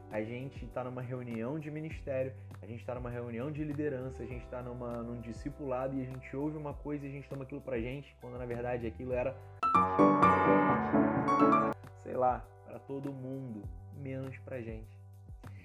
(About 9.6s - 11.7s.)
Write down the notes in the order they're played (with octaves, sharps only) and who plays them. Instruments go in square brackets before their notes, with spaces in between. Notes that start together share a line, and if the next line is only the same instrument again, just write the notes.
[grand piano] E6
[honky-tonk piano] F#2 [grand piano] D6
[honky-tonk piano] D3 G3 B3 D4 [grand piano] C#6
[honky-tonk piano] F#2 [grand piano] D6
[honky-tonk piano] D3 G3 B3 D4
D2
D3 A3 C#4 E4
D2
[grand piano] C#6
[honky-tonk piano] D3 A3 C#4 E4 [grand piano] E6
[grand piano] D6